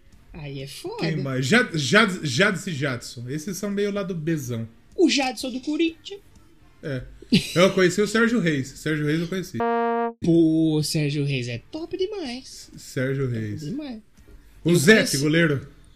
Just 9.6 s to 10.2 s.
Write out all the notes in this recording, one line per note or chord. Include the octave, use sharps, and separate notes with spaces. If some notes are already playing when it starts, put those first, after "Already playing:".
Already playing: A#3